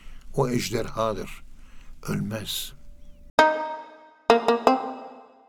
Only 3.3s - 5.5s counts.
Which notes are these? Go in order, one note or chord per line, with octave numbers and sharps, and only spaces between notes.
D#4
A#3
A#3
C4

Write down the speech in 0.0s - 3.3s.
O ejderhadır. Ölmez.